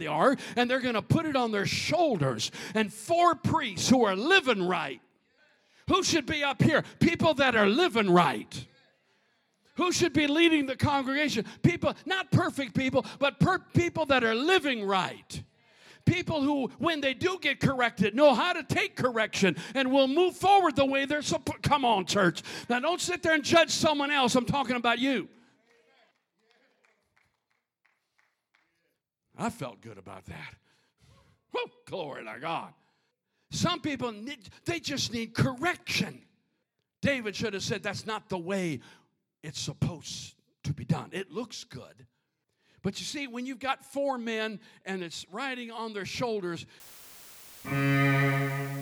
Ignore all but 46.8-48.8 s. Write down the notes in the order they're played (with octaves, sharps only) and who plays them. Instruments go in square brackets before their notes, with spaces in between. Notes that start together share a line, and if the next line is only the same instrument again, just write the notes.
[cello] C#3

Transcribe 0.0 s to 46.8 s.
the ark and they're going to put it on their shoulders. And four priests who are living right. Who should be up here? People that are living right. Who should be leading the congregation? People not perfect people but per- people that are living right people who, when they do get corrected, know how to take correction and will move forward the way they're supposed. Come on, church. Now, don't sit there and judge someone else. I'm talking about you. I felt good about that. Whew, glory to God. Some people, need, they just need correction. David should have said, That's not the way it's supposed to be done. It looks good. But you see, when you've got four men and it's riding on their shoulders,